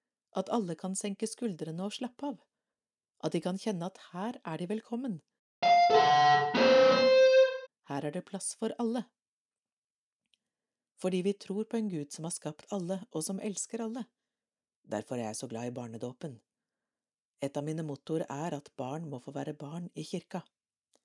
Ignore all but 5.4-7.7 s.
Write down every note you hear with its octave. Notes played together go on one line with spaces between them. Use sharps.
F5
A4 F#5
B3 C5
C5